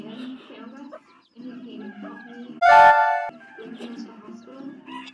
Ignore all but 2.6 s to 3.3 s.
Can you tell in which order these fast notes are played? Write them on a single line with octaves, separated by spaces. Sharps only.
F5 F#5 D5 A5